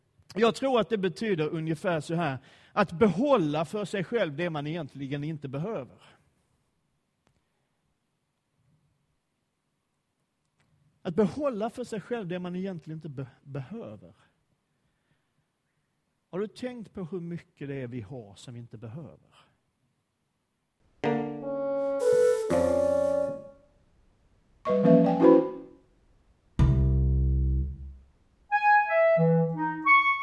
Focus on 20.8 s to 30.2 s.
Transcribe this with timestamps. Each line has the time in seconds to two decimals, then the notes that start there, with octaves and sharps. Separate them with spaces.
21.04 D3 A#3
21.43 C#4
22.01 A4 B4
22.50 F2 F3 C#4 D5
24.65 G3 B4 D#5 C#6
24.83 E3 F3 A#3 C#4 B4 E5
25.04 D5 G5 G#5
25.20 C#4 E4 F#4 B4 C5 B5
26.59 C2
28.52 G#5
28.88 E5
29.18 E3
29.54 D#4
29.86 C#6